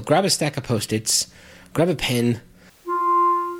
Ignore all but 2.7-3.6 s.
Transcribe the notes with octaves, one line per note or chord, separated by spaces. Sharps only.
F4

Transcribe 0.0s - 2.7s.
grab a stack of post its, grab a pen,